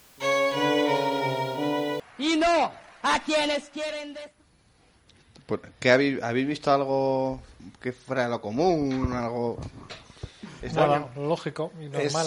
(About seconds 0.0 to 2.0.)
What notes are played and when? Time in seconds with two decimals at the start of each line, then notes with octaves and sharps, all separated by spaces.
0.20 C#3 C#5
0.54 D3 B4
0.88 C#3 A#4
1.23 C3
1.57 D3 B4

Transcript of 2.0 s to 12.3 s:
Y no a quienes quieren destruir. Por- ¿Qué habéis, visto algo que fuera lo común? Algo Nada, lógico y normal.